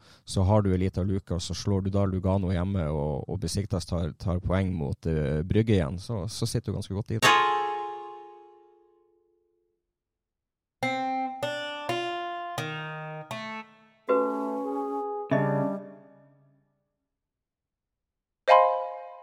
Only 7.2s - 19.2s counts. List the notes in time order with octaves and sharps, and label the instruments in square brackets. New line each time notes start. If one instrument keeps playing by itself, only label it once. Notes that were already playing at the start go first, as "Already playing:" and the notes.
[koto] F4 G#4 A4 C#5 A#5
[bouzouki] C4
D4
F4
D#3
A3
[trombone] A3 [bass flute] C#4 [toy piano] F#4 G4 B4
[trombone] G#4
[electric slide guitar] C#3 [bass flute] G3 [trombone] D4 [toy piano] D#5 E5
[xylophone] C5 D#5 F5 G#5 B5 C6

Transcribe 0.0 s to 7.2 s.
så har du ei lita luke, og så slår du da Lugano hjemme, og, og Besiktas tar, tar, poeng mot uh, Brygge igjen, så, så, sitter du ganske godt i,